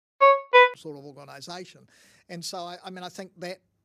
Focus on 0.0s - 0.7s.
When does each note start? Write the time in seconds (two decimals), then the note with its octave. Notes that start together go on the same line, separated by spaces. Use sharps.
0.21 C#5
0.54 B4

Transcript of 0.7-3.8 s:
sort of organisation, and so I, I mean I think that